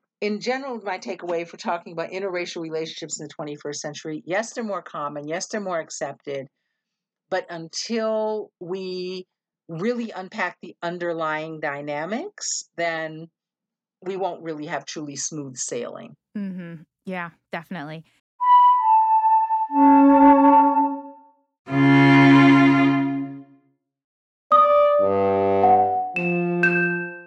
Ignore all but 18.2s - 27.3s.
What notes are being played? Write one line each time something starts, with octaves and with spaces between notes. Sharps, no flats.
B5
A5
C#4 A5
C#3 F4
D5 D#6
G2
F#5
F3 E7
G6 E7